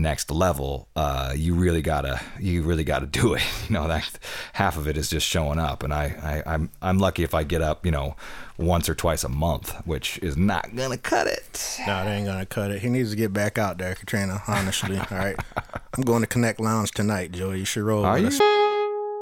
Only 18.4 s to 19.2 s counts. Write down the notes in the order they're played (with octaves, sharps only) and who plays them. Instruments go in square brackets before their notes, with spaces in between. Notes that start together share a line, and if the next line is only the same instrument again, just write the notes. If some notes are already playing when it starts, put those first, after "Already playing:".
Already playing: [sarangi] G#4